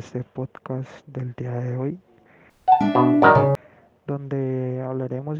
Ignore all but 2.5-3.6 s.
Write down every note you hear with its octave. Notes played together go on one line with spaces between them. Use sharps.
F#5 A5
D4 E5
B2
F#2 D#3 D5 A#5
C#3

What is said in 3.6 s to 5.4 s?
donde hablaremos